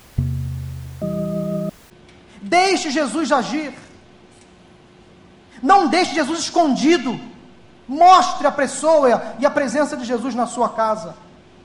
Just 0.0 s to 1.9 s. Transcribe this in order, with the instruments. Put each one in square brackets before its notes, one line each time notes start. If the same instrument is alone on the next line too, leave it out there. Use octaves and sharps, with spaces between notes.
[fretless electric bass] E2 C3 A#3
[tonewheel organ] E3 G3 D#5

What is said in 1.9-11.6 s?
Deixe Jesus agir. Não deixe Jesus escondido. Mostre a pessoa e a presença de Jesus na sua casa.